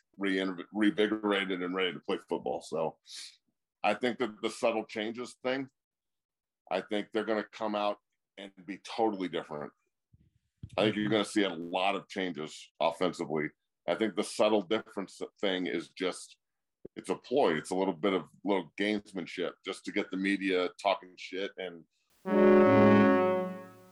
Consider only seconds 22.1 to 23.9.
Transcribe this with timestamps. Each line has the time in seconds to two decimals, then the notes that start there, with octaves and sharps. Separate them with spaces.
22.27 F#3 G#3 D4 F#4
22.64 A2 G#3 C#4